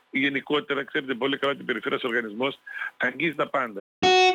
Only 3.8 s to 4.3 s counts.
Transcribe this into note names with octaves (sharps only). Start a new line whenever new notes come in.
F#4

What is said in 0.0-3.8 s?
γενικότερα, ξέρετε πολύ καλά ότι η περιφέρειας οργανισμός αγγίζει τα πάντα.